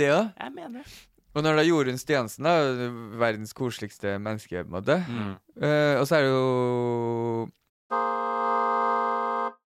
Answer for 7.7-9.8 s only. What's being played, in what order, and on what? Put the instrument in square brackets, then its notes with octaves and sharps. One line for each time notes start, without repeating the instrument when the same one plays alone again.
[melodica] A#3 G#4 C5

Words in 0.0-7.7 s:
det òg? Jeg mener det. Og når det er Jorunn Stiansen, da, verdens koseligste menneske, på en måte. Mm. Uh, og så er det jo